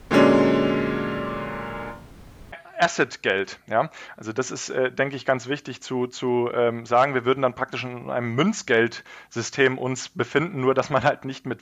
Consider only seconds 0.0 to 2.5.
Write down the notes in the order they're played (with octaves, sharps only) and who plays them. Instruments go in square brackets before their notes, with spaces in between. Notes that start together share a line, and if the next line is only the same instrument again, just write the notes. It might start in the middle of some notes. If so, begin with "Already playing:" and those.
[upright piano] A#2 D3 F#3 G#3 C#4 D4